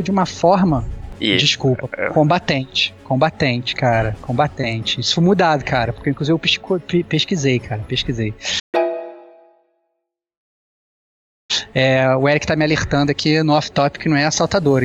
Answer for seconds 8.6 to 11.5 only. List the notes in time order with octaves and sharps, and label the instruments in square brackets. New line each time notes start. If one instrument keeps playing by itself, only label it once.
[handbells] F4 B4 D#5 E5 G5 G#5